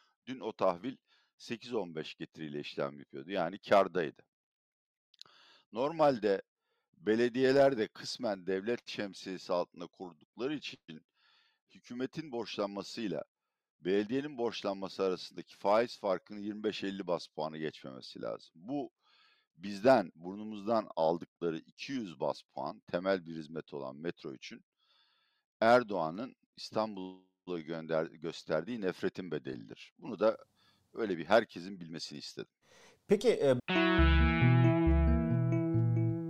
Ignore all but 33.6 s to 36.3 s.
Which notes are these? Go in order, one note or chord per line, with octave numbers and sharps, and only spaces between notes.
F#3
E4
C#2 E3
A#3
B2
E4
C#2
A#3
B2
E4
A#2
E4